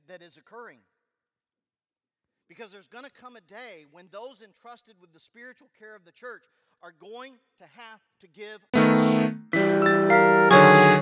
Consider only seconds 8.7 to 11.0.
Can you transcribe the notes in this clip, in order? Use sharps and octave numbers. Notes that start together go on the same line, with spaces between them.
D#3 A3 B3
E3 G3 B6
E6 A6
A#4 F5 B6
D3 D#3 F#3 G#4 C#5 C#6